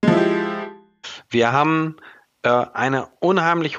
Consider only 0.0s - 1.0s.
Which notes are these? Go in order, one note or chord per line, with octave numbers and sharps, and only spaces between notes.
F3 G#3 E4 G4